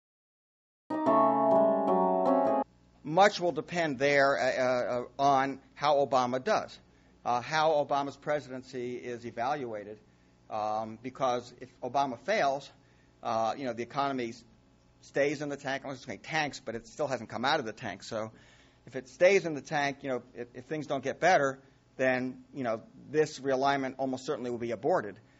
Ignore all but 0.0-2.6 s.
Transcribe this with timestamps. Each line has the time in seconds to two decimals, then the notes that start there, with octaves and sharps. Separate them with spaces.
0.90 D#4 A#5 D6
1.06 C#3 A3 E5 A#5
1.51 G3 G#3
1.87 F#3 E5 A5
2.25 C4 C#4 F5
2.45 A3 G#4 D5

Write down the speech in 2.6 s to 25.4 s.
much will depend there uh, uh, on how Obama does uh, how Obama's presidency is evaluated. Um, because if Obama fails, uh, you know, the economy stays in the tank. I'm not saying tanks, but it still hasn't come out of the tank. So if it stays in the tank, you know, if, if things don't get better, then, you know, this realignment almost certainly will be aborted.